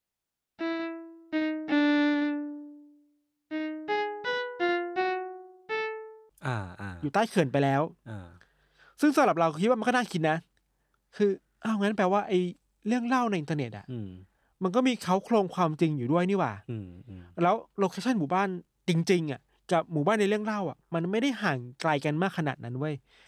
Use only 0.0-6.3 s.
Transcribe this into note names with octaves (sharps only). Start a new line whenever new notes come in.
E4
D#4
D4
D#4
G#4
B4
F4
F#4
A4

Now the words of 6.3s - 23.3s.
อ่าอ่าอยู่ใต้เขื่อนไปแล้วอ่าซึ่งสำหรับเราคิดว่ามันก็น่าคิดนะคืออ้าวงั้นแปลว่าไอ้เรื่องเล่าในอินเทอร์เน็ตอะอืม มันก็มีเขาโครงความจริงอยู่ด้วยนี่หว่าอืมอืมแล้ว location หมู่บ้าน จริง ๆอะกับหมู่บ้านในเรื่องเล่าอะ มันไม่ได้ห่างไกลกันมากขนาดนั้นเว้ย